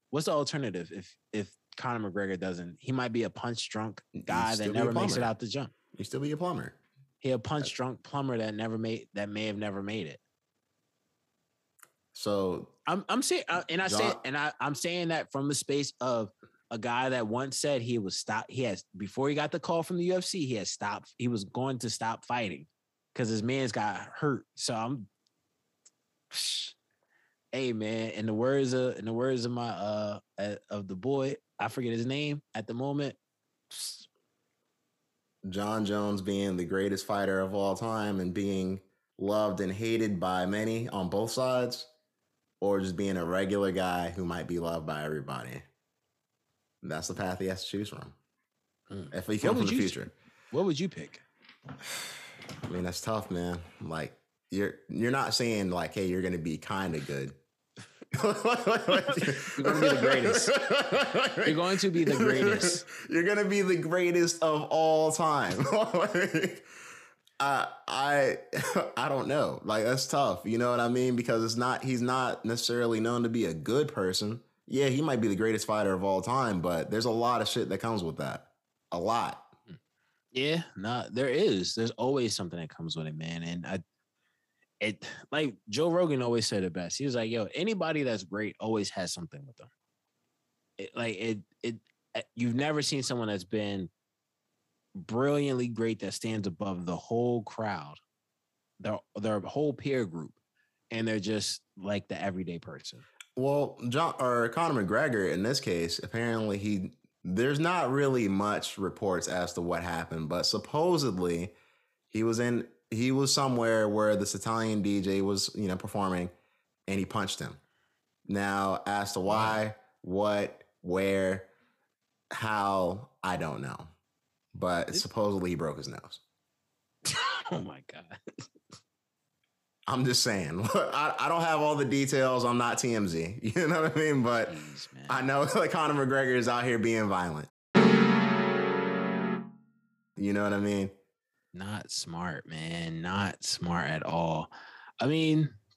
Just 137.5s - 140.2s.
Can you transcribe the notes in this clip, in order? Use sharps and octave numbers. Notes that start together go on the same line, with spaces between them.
C#3 F#3 G3 A3 A#3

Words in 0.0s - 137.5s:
What's the alternative if if Conor McGregor doesn't? He might be a punch drunk guy that never makes it out the jump. He still be a plumber. He a punch drunk plumber that never made that may have never made it. So I'm I'm saying, uh, and I John, said, and I I'm saying that from the space of a guy that once said he was stop. He has before he got the call from the UFC, he had stopped. He was going to stop fighting because his man's got hurt. So I'm, psh, hey man, in the words of in the words of my uh of the boy, I forget his name at the moment. Jon Jones being the greatest fighter of all time and being loved and hated by many on both sides, or just being a regular guy who might be loved by everybody. That's the path he has to choose from. Mm. If he comes from the future. What would you pick? I mean, that's tough, man. Like you're you're not saying like, hey, you're gonna be kind of good. you're going to be the greatest. You're going to be the greatest. You're going to be the greatest of all time. I I I don't know. Like that's tough. You know what I mean? Because it's not. He's not necessarily known to be a good person. Yeah, he might be the greatest fighter of all time, but there's a lot of shit that comes with that. A lot. Yeah, no, there is. There's always something that comes with it, man. And I it like Joe Rogan always said it best. He was like, "Yo, anybody that's great always has something with them." It, like it, it, eh, you've never seen someone that's been brilliantly great that stands above the whole crowd, their their whole peer group, and they're just like the everyday person. Well, Jon or Conor McGregor in this case, apparently he there's not really much reports as to what happened, but supposedly he was in he was somewhere where this Italian DJ was, you know, performing and he punched him. Now, as to why, what, where, how, I don't know. But supposedly he broke his nose. oh my God. I'm just saying. I, I don't have all the details. I'm not TMZ. You know what I mean? But Jeez, I know like Conor McGregor is out here being violent.